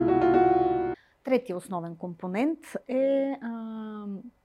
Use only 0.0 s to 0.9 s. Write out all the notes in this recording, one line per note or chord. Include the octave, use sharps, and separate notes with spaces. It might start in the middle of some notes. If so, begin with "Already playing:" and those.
Already playing: C2 B2 G#3 E4 F4
F#4
F4
F#4